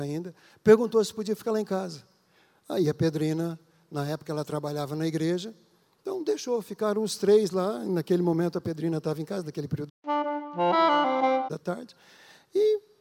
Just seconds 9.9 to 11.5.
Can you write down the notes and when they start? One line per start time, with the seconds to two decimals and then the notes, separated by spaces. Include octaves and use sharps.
10.07 D4
10.24 D4
10.56 F3
10.72 E4
10.88 D4
11.04 C4
11.22 C4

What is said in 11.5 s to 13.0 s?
da tarde, e